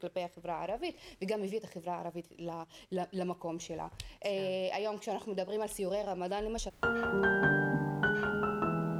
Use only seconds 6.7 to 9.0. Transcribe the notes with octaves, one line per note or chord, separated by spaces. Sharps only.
A#3 F6
F6
G3
G6
D3 G6
D3
G#3 F#6
F6
G#3
E6
E3 E6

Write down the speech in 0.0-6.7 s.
כלפי החברה הערבית וגם מביא את החברה הערבית למקום שלה. כן. היום כשאנחנו מדברים על סיורי רמדאן למשל